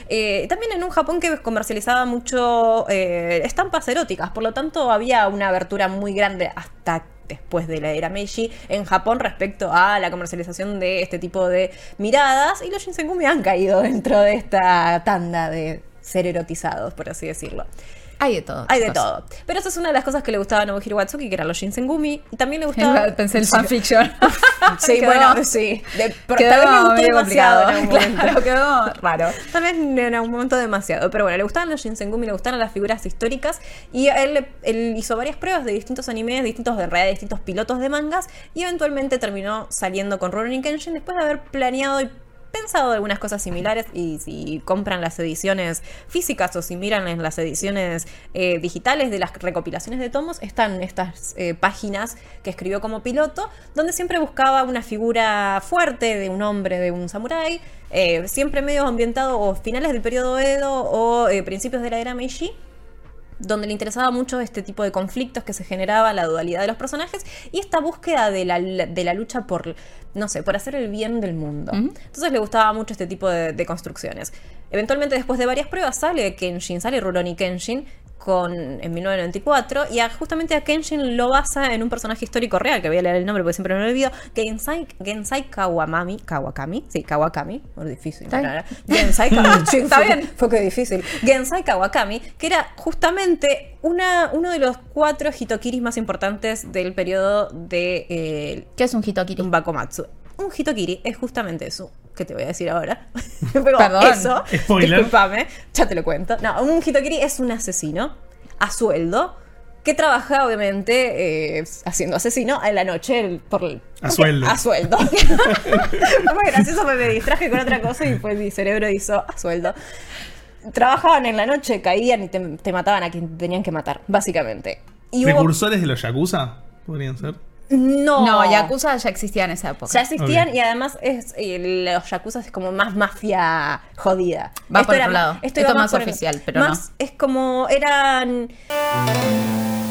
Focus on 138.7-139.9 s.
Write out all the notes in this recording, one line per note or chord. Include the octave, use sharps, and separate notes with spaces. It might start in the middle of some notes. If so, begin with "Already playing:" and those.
Already playing: D4
B2
A3
B3
A2 C4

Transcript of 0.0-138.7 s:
Eh, también en un Japón que comercializaba mucho eh, estampas eróticas, por lo tanto había una abertura muy grande hasta después de la era Meiji en Japón respecto a la comercialización de este tipo de miradas y los Shinsengumi han caído dentro de esta tanda de ser erotizados, por así decirlo. Hay de todo. Hay de chicos. todo. Pero esa es una de las cosas que le gustaba a Nobuhiro Watsuki, que eran los Shinsengumi. También le gustaba... Pensé en fanfiction. Sí, Quedó- bueno, sí. De- pero quedó tal vez me gustó demasiado en algún momento. Claro, quedó raro. Tal vez en algún momento demasiado. Pero bueno, le gustaban los Shinsengumi, le gustaban las figuras históricas. Y él, él hizo varias pruebas de distintos animes, distintos de realidad, distintos pilotos de mangas. Y eventualmente terminó saliendo con Rurouni Kenshin después de haber planeado y pensado algunas cosas similares. Y si compran las ediciones físicas o si miran en las ediciones eh, digitales de las recopilaciones de tomos, están estas eh, páginas que escribió como piloto, donde siempre buscaba una figura fuerte de un hombre, de un samurái, eh, siempre medio ambientado o finales del periodo Edo o principios de la era Meiji donde le interesaba mucho este tipo de conflictos que se generaba, la dualidad de los personajes y esta búsqueda de la, de la lucha por, no sé, por hacer el bien del mundo. Entonces le gustaba mucho este tipo de, de construcciones. Eventualmente, después de varias pruebas, sale Kenshin, sale Rurouni Kenshin con, en 1994 y a- justamente a Kenshin lo basa en un personaje histórico real, que voy a leer el nombre porque siempre me lo olvido, Gensai, Gensai Kawamami, Kawakami, sí, Kawakami, muy difícil. Gensai Kawakami, Está bien. fue que difícil. Gensai Kawakami, que era justamente una, uno de los cuatro hitokiris más importantes del periodo de eh, ¿Qué es un hitokiri? un Bakomatsu. Un hitokiri es justamente eso que te voy a decir ahora. Pero Perdón. eso, Spoiler. discúlpame, ya te lo cuento. No, un hitokiri es un asesino a sueldo que trabaja obviamente eh, haciendo asesino en la noche el- por el- A sueldo. A sueldo. Muy gracioso, me, me distraje con otra cosa y pues mi cerebro hizo a sueldo. Trabajaban en la noche, caían y te, te mataban a quien tenían que matar, básicamente. Y hubo- ¿Precursores de los Yakuza? Podrían ser. No, No, Yakuza ya existía en esa época. Ya existían y además es, eh, los Yakuza es como más mafia jodida. Va por era otro lado. Esto iba es más oficial, pero más Es como eran,